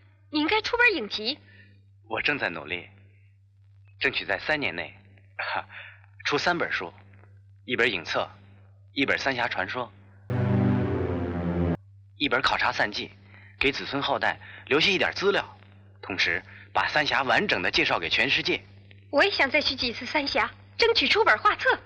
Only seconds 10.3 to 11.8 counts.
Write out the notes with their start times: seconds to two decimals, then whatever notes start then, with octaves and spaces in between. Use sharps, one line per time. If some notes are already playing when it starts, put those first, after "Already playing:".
Already playing: G2 B2
10.71 F2
11.32 E2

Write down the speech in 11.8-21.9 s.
一本考察散记，给子孙后代留下一点资料，同时把三峡完整的介绍给全世界。我也想再去几次三峡，争取出本画册。